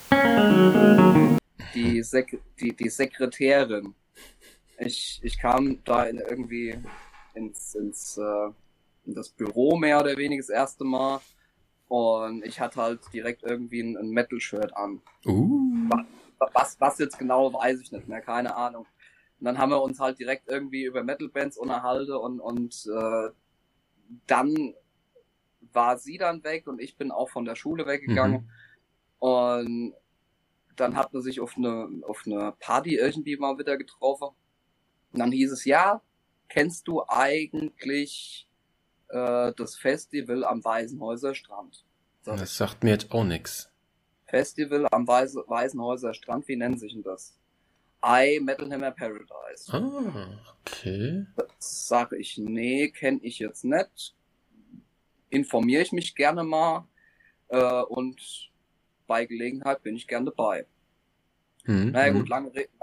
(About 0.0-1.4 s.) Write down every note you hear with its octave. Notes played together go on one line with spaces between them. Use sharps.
C#4
A#3
G#3
D#3 F#3
G#3 A#3 C#4 F#4
D#3 F#3
D#3
A#3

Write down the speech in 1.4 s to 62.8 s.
die, Sek die, die Sekretärin. Ich, ich kam da in irgendwie ins, ins äh, in das Büro mehr oder weniger das erste Mal und ich hatte halt direkt irgendwie ein, ein Metal-Shirt an. Uh. Was, was jetzt genau, weiß ich nicht mehr, keine Ahnung. Und dann haben wir uns halt direkt irgendwie über Metal-Bands unterhalten und, und äh, dann war sie dann weg und ich bin auch von der Schule weggegangen. Und dann hat man sich auf eine, auf eine Party irgendwie mal wieder getroffen. Und dann hieß es, ja, kennst du eigentlich äh, das Festival am Weißenhäuser Strand? Das sagt mir jetzt auch nix. Festival am Weise, Weißenhäuser Strand, wie nennt sich denn das? I Metal Hammer Paradise. Ah, okay. Sag ich, nee, kenne ich jetzt nicht. Informiere ich mich gerne mal äh, und bei Gelegenheit bin ich gern dabei. Hm, Naja gut, lange, Re